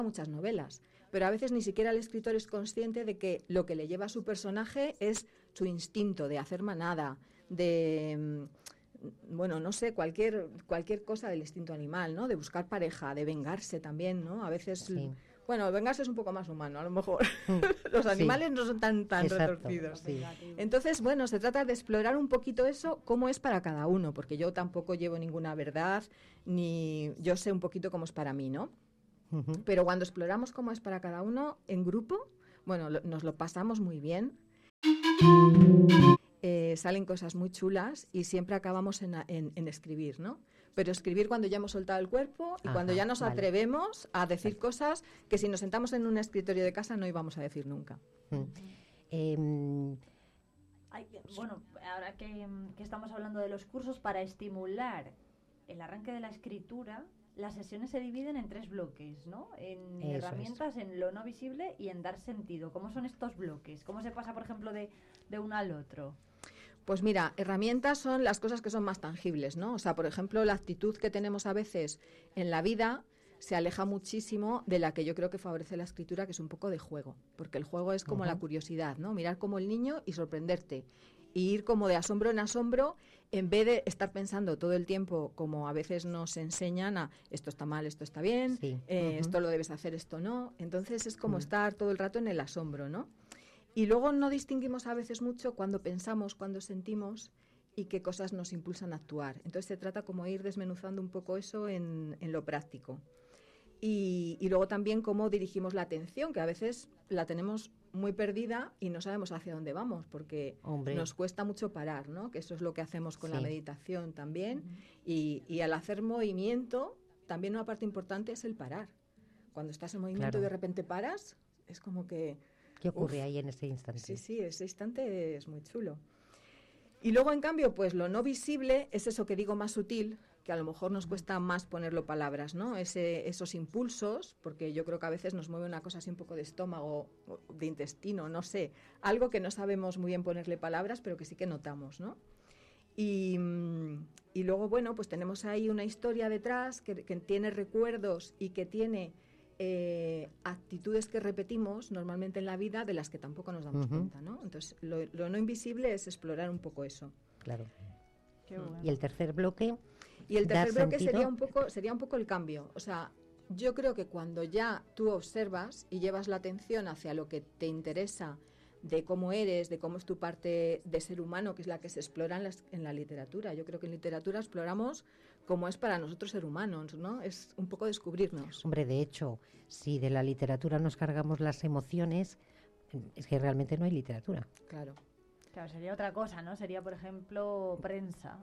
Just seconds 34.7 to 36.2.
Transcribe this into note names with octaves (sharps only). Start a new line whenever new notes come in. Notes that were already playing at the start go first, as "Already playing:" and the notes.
D#4
E4
F#4
E3 F4
F#3
F3
E4
C#3 F4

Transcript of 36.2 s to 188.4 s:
eh, salen cosas muy chulas y siempre acabamos en, a- en- en escribir, ¿no? Pero escribir cuando ya hemos soltado el cuerpo y cuando ya nos vale. atrevemos a decir cosas que si nos sentamos en un escritorio de casa no íbamos a decir nunca. Mm. Em, Hay bueno, ahora que, que estamos hablando de los cursos, para estimular el arranque de la escritura, las sesiones se dividen en tres bloques, ¿no? En Eso es. herramientas, en lo no visible y en dar sentido. ¿Cómo son estos bloques? ¿Cómo se pasa, por ejemplo, de, de uno al otro? Pues mira, herramientas son las cosas que son más tangibles, ¿no? O sea, por ejemplo, la actitud que tenemos a veces en la vida se aleja muchísimo de la que yo creo que favorece la escritura, que es un poco de juego, porque el juego es como la curiosidad, ¿no? Mirar como el niño y sorprenderte. Y ir como de asombro en asombro, en vez de estar pensando todo el tiempo, como a veces nos enseñan a esto está mal, esto está bien, Sí. eh, esto lo debes hacer, esto no. Entonces es como estar todo el rato en el asombro, ¿no? Y luego no distinguimos a veces mucho cuando pensamos, cuando sentimos y qué cosas nos impulsan a actuar. Entonces se trata como ir desmenuzando un poco eso en, en lo práctico. Y, y luego también cómo dirigimos la atención, que a veces la tenemos muy perdida y no sabemos hacia dónde vamos, porque Hombre. nos cuesta mucho parar, ¿no? Que eso es lo que hacemos con la meditación también. y, y al hacer movimiento, también una parte importante es el parar. Cuando estás en movimiento Claro. y de repente paras, es como que... ¿Qué ocurre Uf. ahí en ese instante? Sí, sí, ese instante es muy chulo. Y luego, en cambio, pues lo no visible es eso que digo más sutil, que a lo mejor nos cuesta más ponerlo palabras, ¿no? Ese, esos impulsos, porque yo creo que a veces nos mueve una cosa así un poco de estómago, de intestino, no sé, algo que no sabemos muy bien ponerle palabras, pero que sí que notamos, ¿no? Y, mm, y luego, bueno, pues tenemos ahí una historia detrás que, que tiene recuerdos y que tiene eh, actitudes que repetimos normalmente en la vida de las que tampoco nos damos cuenta, ¿no? Entonces, lo, no invisible es explorar un poco eso. Claro. Y el tercer bloque. Y el tercer bloque sería un poco sería un poco el cambio. O sea, yo creo que cuando ya tú observas y llevas la atención hacia lo que te interesa de cómo eres, de cómo es tu parte de ser humano, que es la que se explora en, la literatura. Yo creo que en literatura exploramos cómo es para nosotros ser humanos, ¿no? Es un poco descubrirnos. Hombre, de hecho, si de la literatura nos cargamos las emociones, es que realmente no hay literatura. Claro. Claro, sería otra cosa, ¿no? Sería, por ejemplo, prensa.